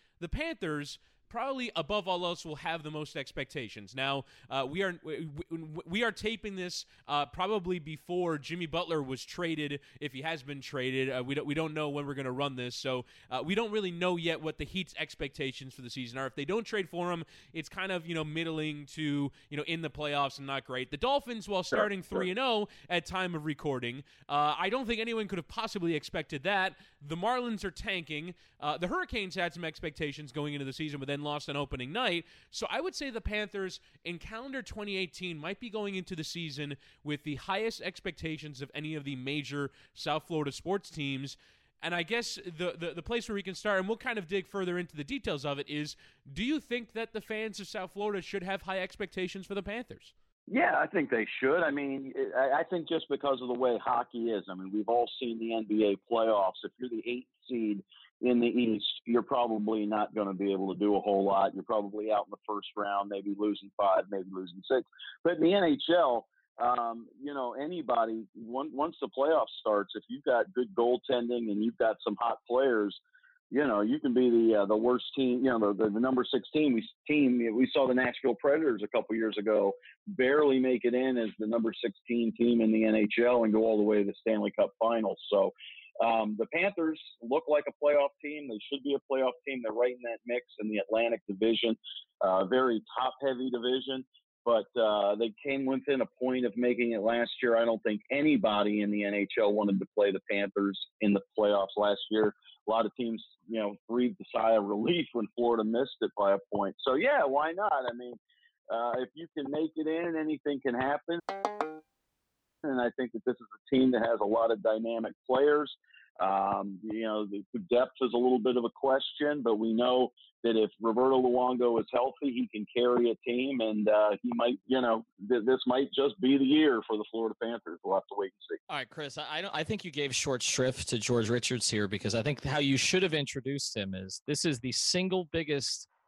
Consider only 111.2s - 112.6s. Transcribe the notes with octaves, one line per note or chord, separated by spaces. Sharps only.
G3
G#3
D#3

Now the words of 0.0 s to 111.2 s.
the Panthers probably above all else will have the most expectations. Now uh, we are we, we, are taping this uh, probably before Jimmy Butler was traded, if he has been traded. Uh, we don't we don't know when we're going to run this, so uh, we don't really know yet what the Heat's expectations for the season are. If they don't trade for him, it's kind of you know middling to you know in the playoffs and not great. The Dolphins, while starting three and zero oh at time of recording, uh, I don't think anyone could have possibly expected that. The Marlins are tanking. Uh, the Hurricanes had some expectations going into the season, but then lost on opening night. So I would say the Panthers in calendar 2018 might be going into the season with the highest expectations of any of the major South Florida sports teams. And I guess the, the, the place where we can start, and we'll kind of dig further into the details of it, is do you think that the fans of South Florida should have high expectations for the Panthers? Yeah, I think they should. I mean, I think just because of the way hockey is, I mean, we've all seen the NBA playoffs. If you're the eighth seed in the East, you're probably not going to be able to do a whole lot. You're probably out in the first round, maybe losing five, maybe losing six. But in the NHL, um, you know, anybody, once the playoffs starts, if you've got good goaltending and you've got some hot players– you know, you can be the uh, the worst team. You know, the, the, the number six team. We team we saw the Nashville Predators a couple years ago barely make it in as the number 16 team in the NHL and go all the way to the Stanley Cup Finals. So um, the Panthers look like a playoff team. They should be a playoff team. They're right in that mix in the Atlantic Division, uh, very top heavy division. But uh, they came within a point of making it last year. I don't think anybody in the NHL wanted to play the Panthers in the playoffs last year. A lot of teams, you know, breathed a sigh of relief when Florida missed it by a point. So yeah, why not? I mean, uh, if you can make it in, anything can happen.